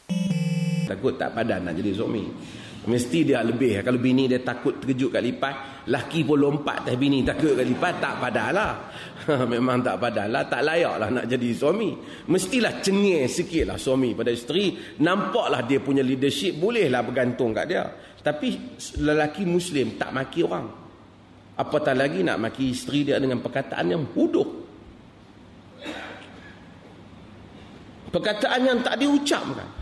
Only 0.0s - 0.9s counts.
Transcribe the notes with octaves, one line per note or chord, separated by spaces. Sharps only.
F3 G3
D#3 F3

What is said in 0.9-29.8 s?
takut, tak padan nak jadi suami. Mesti dia lebih. Kalau bini dia takut terkejut kat lipat, laki pun lompat atas bini takut kat lipat, tak padalah. Memang tak padalah, tak layaklah nak jadi suami. Mestilah cengih sikit lah suami pada isteri. Nampaklah dia punya leadership, bolehlah bergantung kat dia. Tapi lelaki muslim tak maki orang. Apatah lagi nak maki isteri dia dengan perkataan yang huduh. Perkataan yang tak diucapkan.